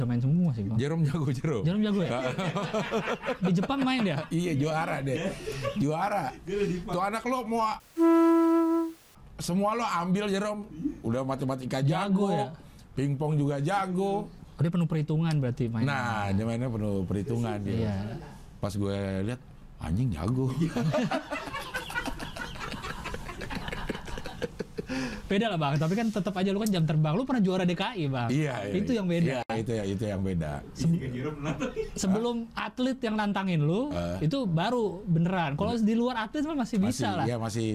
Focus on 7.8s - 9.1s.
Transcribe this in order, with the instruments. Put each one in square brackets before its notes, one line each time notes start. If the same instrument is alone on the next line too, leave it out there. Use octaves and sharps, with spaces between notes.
[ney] E4